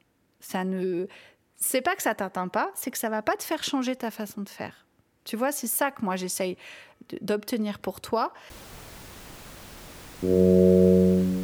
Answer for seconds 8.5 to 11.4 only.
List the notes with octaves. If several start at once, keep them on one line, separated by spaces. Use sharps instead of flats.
F#2